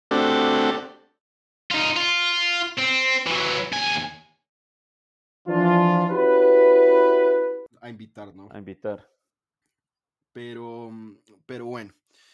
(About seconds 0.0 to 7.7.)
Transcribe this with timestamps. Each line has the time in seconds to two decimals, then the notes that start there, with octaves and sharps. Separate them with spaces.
0.11 A3 C4 D4 F#4 G4 A4
1.71 D#4 F4
1.96 F4
2.78 C4
3.26 E3 F#3
3.72 D#2 G#5
5.48 E3 F3 D4 F4
6.10 C#4 E4 F#4 G4 B4